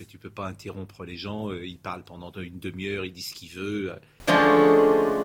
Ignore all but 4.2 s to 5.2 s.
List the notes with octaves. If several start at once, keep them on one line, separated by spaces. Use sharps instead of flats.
D3 F3 G#3 A3 C#4 D4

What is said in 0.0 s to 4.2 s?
tu ne peux pas interrompre les gens. Euh, ils parlent pendant une demi-heure, ils disent ce qu'ils veulent.